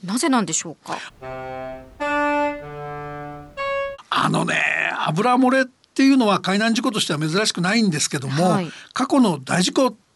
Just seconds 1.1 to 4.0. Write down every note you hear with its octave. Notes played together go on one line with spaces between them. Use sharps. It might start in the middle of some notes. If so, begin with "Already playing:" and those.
C3
D4
D3
C#5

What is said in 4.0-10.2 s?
あのね油漏れっていうのは海難事故としては珍しくないんですけども、はい、過去の大事故